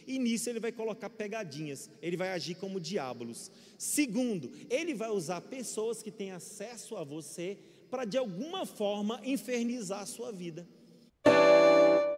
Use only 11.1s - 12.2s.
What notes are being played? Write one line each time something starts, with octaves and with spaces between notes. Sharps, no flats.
E3 G3 C#4 D4 D5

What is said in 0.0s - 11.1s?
E nisso ele vai colocar pegadinhas, ele vai agir como diabolos. Segundo, ele vai usar pessoas que têm acesso a você para de alguma forma infernizar a sua vida.